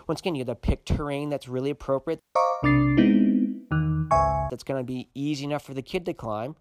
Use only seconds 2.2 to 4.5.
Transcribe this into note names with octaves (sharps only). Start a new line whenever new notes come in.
C5 D#5 F5 A#5 C#6 D6
B1 C3 D4 D6 A6 C7
G#3 B3 C4 D#4 E4
E2 D#3
G#1 C#2 C#3 E5 G#5 C#6